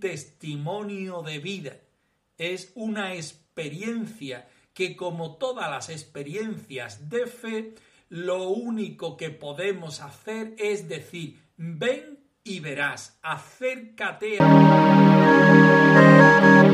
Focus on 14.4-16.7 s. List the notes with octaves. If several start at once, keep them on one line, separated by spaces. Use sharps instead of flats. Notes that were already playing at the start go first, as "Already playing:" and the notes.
Already playing: D#3 G3 C#4 D#4
D#5
A#4 C#5
C5 D#5
A#4 C#5
A#4 C#5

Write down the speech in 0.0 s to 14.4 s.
testimonio de vida, es una experiencia que como todas las experiencias de fe lo único que podemos hacer es decir, ven y verás, acércate